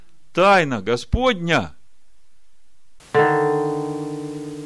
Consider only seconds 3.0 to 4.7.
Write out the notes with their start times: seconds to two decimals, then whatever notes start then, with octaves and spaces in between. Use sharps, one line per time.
3.14 D3 D#3